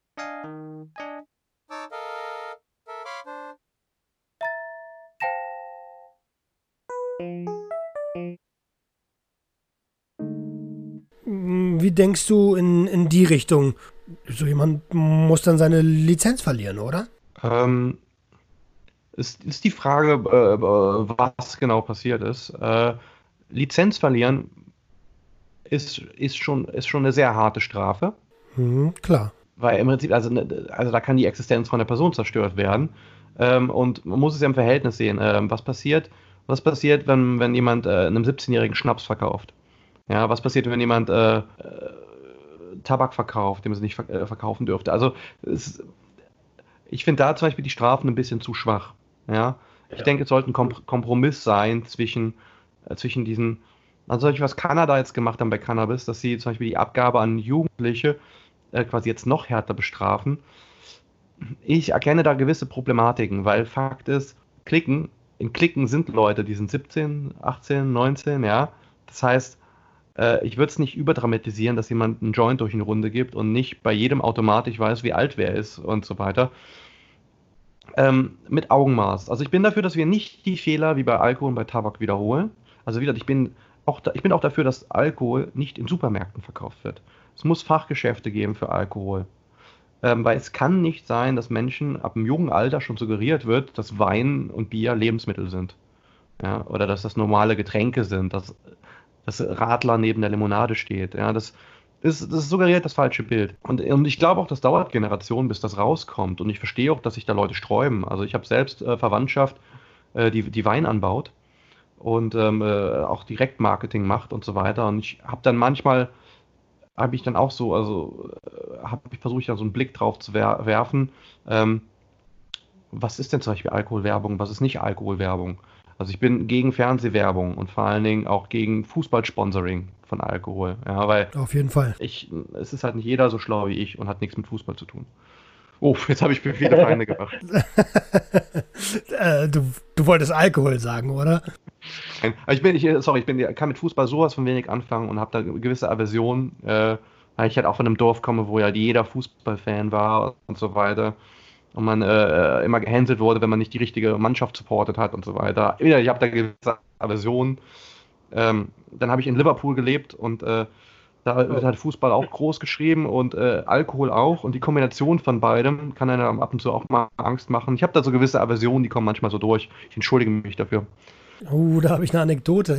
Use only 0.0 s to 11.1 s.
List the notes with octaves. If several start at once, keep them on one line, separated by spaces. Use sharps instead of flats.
D4 D#5 F5 G#5
D#3
D4 D#5 G#5
D#4 C#5 A5 D6 E6
A4 A#4 D#5 F5
A4 A#4 E5
C#5 F5 B5 C6 D6
D4 C5
E5 A#5 A6
C5 F5 G5 A5 A#6 E7
B4
F3
G#4
E5
D5
F3
D3 G#3 A3 D#4